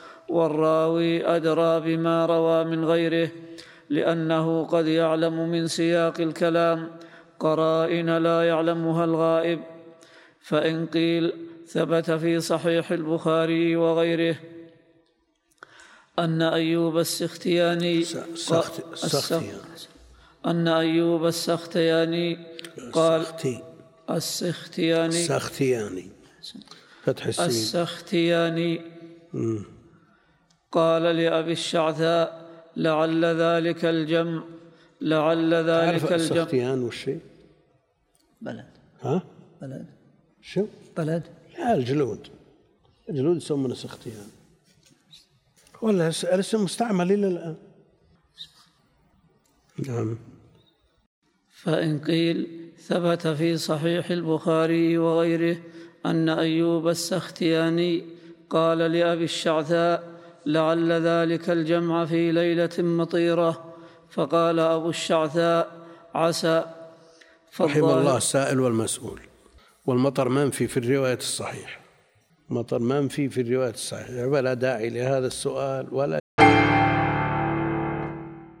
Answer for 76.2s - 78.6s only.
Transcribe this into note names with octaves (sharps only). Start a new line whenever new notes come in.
D1 A1 D3 A4 G5 C7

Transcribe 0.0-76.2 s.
والراوي أدرى بما روى من غيره لأنه قد يعلم من سياق الكلام قرائن لا يعلمها الغائب. فإن قيل ثبت في صحيح البخاري وغيره أن أيوب السختياني أن أيوب السختياني قال السختياني. السختياني فتح السين السختياني قال لأبي الشعثاء لعل ذلك الجمع لعل ذلك تعرف الجمع. السختيان والشيء بلد. ها؟ بلد. شو؟ بلد. لا الجلود. الجلود يسمونه سختيان. ولا الاسم مستعمل إلى الآن. نعم. فإن قيل ثبت في صحيح البخاري وغيره أن أيوب السختياني قال لأبي الشعثاء لعل ذلك الجمع في ليلة مطيرة. فقال أبو الشعثاء عسى. رحم الله السائل والمسؤول. والمطر منفي في الرواية الصحيحة. مطر منفي في الرواية الصحيحة. ولا داعي لهذا السؤال ولا